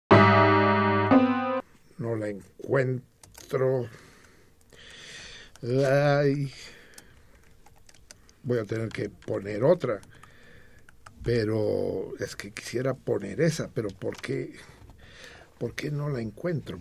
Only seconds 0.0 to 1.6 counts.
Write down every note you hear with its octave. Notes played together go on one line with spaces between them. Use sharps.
G#2 G3 E5 D#6 B6
B3 C4